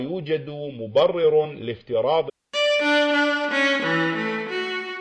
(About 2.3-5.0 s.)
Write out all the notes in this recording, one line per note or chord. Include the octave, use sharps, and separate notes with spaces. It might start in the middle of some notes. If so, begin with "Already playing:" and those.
D5
D4
D4
C#4
E3
A3
F#4